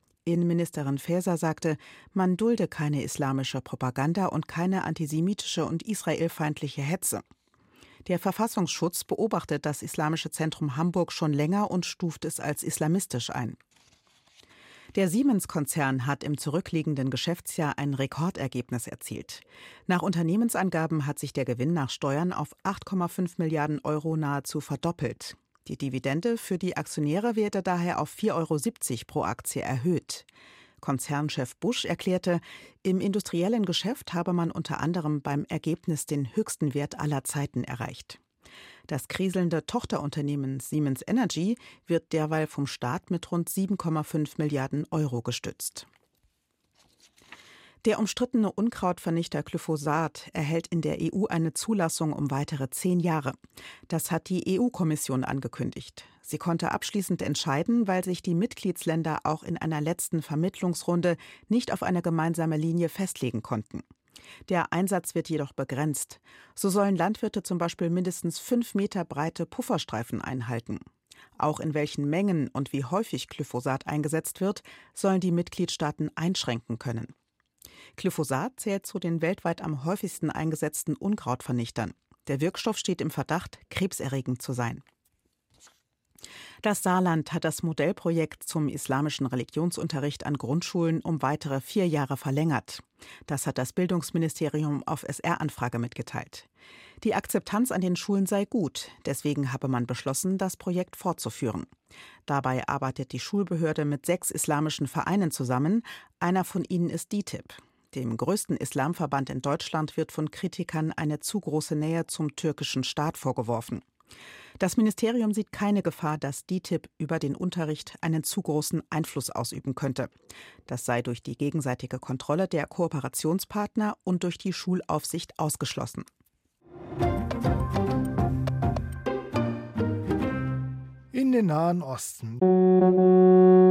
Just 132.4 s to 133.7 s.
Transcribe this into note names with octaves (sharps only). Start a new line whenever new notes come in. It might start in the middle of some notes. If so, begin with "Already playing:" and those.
F#3
F#3
F#3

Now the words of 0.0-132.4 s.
Innenministerin Faeser sagte, man dulde keine islamische Propaganda und keine antisemitische und israelfeindliche Hetze. Der Verfassungsschutz beobachtet das Islamische Zentrum Hamburg schon länger und stuft es als islamistisch ein. Der Siemens-Konzern hat im zurückliegenden Geschäftsjahr ein Rekordergebnis erzielt. Nach Unternehmensangaben hat sich der Gewinn nach Steuern auf 8,5 Milliarden Euro nahezu verdoppelt. Die Dividende für die Aktionäre werde daher auf 4,70 Euro pro Aktie erhöht. Konzernchef Busch erklärte, im industriellen Geschäft habe man unter anderem beim Ergebnis den höchsten Wert aller Zeiten erreicht. Das kriselnde Tochterunternehmen Siemens Energy wird derweil vom Staat mit rund 7,5 Milliarden Euro gestützt. Der umstrittene Unkrautvernichter Glyphosat erhält in der EU eine Zulassung um weitere zehn Jahre. Das hat die EU-Kommission angekündigt. Sie konnte abschließend entscheiden, weil sich die Mitgliedsländer auch in einer letzten Vermittlungsrunde nicht auf eine gemeinsame Linie festlegen konnten. Der Einsatz wird jedoch begrenzt. So sollen Landwirte zum Beispiel mindestens fünf Meter breite Pufferstreifen einhalten. Auch in welchen Mengen und wie häufig Glyphosat eingesetzt wird, sollen die Mitgliedstaaten einschränken können. Glyphosat zählt zu den weltweit am häufigsten eingesetzten Unkrautvernichtern. Der Wirkstoff steht im Verdacht, krebserregend zu sein. Das Saarland hat das Modellprojekt zum islamischen Religionsunterricht an Grundschulen um weitere vier Jahre verlängert. Das hat das Bildungsministerium auf SR-Anfrage mitgeteilt. Die Akzeptanz an den Schulen sei gut, deswegen habe man beschlossen, das Projekt fortzuführen. Dabei arbeitet die Schulbehörde mit sechs islamischen Vereinen zusammen. Einer von ihnen ist DITIB. Dem größten Islamverband in Deutschland wird von Kritikern eine zu große Nähe zum türkischen Staat vorgeworfen. Das Ministerium sieht keine Gefahr, dass DITIB über den Unterricht einen zu großen Einfluss ausüben könnte. Das sei durch die gegenseitige Kontrolle der Kooperationspartner und durch die Schulaufsicht ausgeschlossen. In den Nahen Osten.